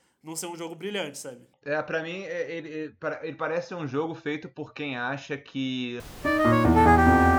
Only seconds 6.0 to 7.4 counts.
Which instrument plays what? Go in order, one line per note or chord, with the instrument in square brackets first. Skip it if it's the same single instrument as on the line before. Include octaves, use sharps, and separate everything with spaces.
[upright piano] D#4 [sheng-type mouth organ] D5
[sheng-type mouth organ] D#5
[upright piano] A#2
[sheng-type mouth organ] C#5
[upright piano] E2
[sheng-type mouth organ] A4
[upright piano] E2 [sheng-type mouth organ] G#4
[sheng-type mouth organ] G4
[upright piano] F2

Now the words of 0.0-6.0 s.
não ser um jogo brilhante, sabe? É, pra mim, ele, ele, ele parece ser um jogo feito por quem acha que